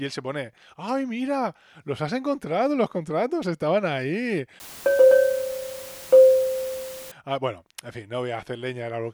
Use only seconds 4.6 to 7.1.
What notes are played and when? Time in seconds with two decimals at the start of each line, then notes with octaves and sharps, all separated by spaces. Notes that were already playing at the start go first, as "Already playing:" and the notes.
4.86 C#5
4.99 C5
5.11 C#5
6.12 C5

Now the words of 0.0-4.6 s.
él se pone, ¡ay, mira! Los has encontrado, los contratos estaban ahí.